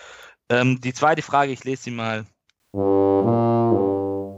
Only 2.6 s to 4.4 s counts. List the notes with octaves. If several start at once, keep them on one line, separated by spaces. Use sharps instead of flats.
G2
A#2
G2